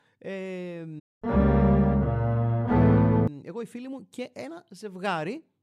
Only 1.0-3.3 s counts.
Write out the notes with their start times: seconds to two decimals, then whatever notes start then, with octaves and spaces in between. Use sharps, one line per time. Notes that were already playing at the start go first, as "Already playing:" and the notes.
1.25 C#2 G3 A#3
2.00 A#2
2.67 C#2 A2 E3 A3 B3